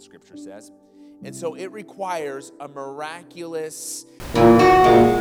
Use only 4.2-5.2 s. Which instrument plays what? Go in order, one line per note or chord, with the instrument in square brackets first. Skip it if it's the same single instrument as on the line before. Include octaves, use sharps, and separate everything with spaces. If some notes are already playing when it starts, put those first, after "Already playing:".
[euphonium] A#2 [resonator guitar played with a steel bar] E3
[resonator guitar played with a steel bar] F#4
[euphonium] A#2 [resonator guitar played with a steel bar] G#3